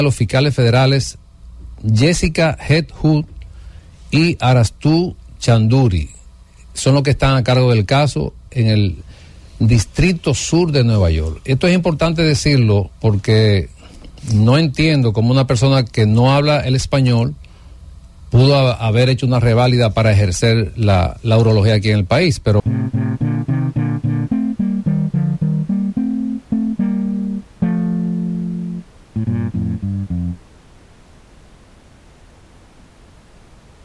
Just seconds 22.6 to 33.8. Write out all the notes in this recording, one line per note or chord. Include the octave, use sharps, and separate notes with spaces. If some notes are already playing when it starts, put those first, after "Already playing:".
A2 C3
A2 C3
A#2 D3
C3 D#3
A#2 D3
A#2 D3
A3 C4
G3 A#3
D#3 G3
D3 F3
D#3 G3
G3 A#3
A3 C4
A3 C4
G3 A#3
F3 A3
A2
G2 A#2
F2 A2
G2
F2